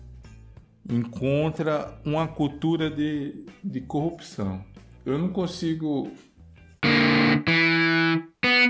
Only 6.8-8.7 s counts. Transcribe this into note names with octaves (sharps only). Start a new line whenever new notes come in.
D3 A#3
E3
B3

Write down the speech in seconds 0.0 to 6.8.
encontra uma cultura de, de corrupção. Eu não consigo